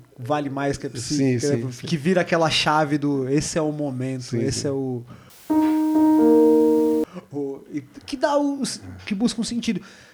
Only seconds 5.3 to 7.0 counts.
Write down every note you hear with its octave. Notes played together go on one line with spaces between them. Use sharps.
D#4
D#4
A#3